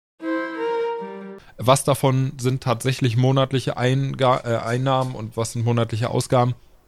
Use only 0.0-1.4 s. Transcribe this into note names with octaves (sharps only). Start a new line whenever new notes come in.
E4 C5
A#4
G3